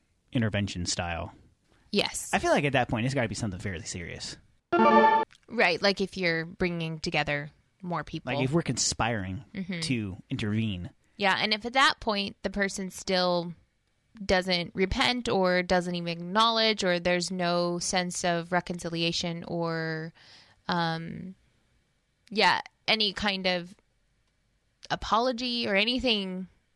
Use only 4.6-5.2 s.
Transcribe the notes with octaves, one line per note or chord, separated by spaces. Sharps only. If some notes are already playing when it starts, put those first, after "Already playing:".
F4
A3
D5
A4